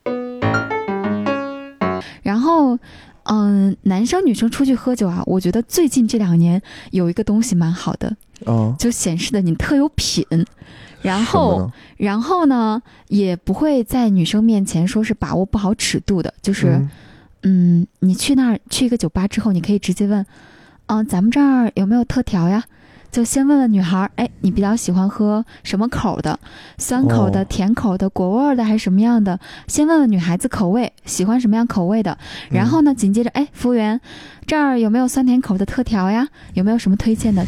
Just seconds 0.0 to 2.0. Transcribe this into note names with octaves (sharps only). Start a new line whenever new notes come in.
B3
A1
F6
A4
G3
G#2
C#4
F#2